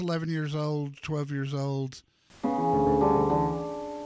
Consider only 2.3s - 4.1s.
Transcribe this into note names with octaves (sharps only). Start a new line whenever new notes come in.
C#3 B3
E3
D2
D2
D3 G3
D2
D3 E3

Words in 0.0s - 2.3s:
11 years old, 12 years old,